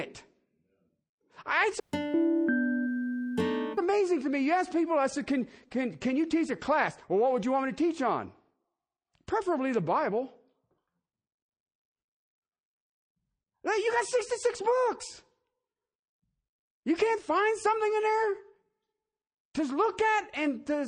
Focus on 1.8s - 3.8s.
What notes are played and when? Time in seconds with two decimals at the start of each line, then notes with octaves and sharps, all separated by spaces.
1.93 D4
2.14 E4
2.48 B3 G6
3.37 A3 D4 D#4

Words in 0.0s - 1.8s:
it. It's